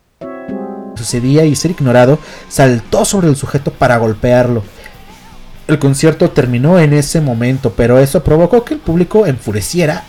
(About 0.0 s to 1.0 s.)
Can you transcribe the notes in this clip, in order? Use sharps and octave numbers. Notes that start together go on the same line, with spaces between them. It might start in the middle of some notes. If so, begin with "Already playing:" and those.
C4 E4 F#4 C#5 E5
G3 G#3 C4 F#4 G#4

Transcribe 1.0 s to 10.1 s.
sucedía y ser ignorado, saltó sobre el sujeto para golpearlo. El concierto terminó en ese momento, pero eso provocó que el público enfureciera